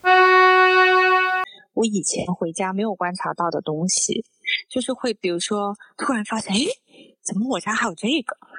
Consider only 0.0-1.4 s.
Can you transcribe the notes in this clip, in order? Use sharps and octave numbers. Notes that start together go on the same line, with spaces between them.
F#4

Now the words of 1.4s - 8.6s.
我以前回家没有观察到的东西，就是会比如说突然发现，哎，怎么我家还有这个？